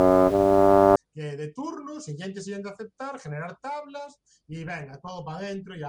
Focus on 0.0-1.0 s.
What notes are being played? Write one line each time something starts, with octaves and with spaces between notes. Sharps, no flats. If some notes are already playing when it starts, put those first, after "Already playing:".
Already playing: F#2
G2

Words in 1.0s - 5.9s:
que de turno, siguiente, siguiente, aceptar, generar tablas y venga, todo para adentro y a